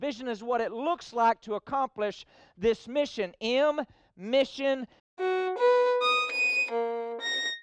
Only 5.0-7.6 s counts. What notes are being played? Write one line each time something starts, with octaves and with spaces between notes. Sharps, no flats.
F#4
B4
D#6
D#7
A#3
A#6